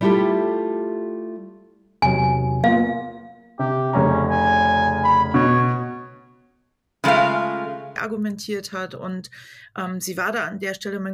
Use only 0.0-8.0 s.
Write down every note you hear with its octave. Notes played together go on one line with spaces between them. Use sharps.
G3 A3 E4 F4 G4 A4
E2 C3 F#3 G#5
A#3 B3 F4 F5
C3 G4
F1 C#3 C#4 A#5
G#5
B5
B2 C#5
C#3 G#3 A3 F4 F5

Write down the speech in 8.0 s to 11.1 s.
argumentiert hat und ähm, sie war da an der Stelle mein